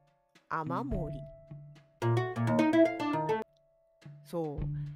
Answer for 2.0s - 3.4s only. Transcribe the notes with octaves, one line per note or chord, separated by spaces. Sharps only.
A#2
F#4
A#2
D#2
D#4
E4
F5
D4
D#3
A3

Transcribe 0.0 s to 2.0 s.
雨漏り。